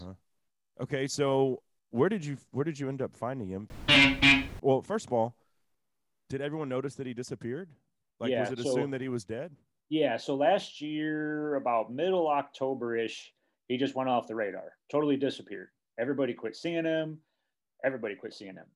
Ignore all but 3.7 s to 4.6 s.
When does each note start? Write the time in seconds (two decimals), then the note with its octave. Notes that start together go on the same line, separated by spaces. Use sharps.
3.89 D3
3.94 C#3
4.23 C#3